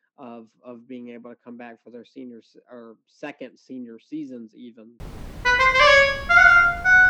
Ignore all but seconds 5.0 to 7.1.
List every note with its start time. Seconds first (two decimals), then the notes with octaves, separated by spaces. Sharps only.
5.45 B4
5.59 C5
5.74 C5
5.80 D5
5.88 C#5
6.29 F5
6.37 F#5
6.44 F5
6.85 F#5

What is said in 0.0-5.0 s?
of of being able to come back for their seniors or second senior seasons even.